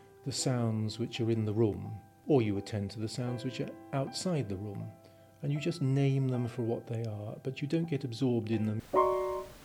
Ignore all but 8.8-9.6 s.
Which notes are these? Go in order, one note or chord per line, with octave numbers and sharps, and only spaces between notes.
F#4 D5 D#5 A#5 C6 C#6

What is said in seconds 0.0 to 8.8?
the sounds which are in the room, or you attend to the sounds which are outside the room. And you just name them for what they are, but you don't get absorbed in them.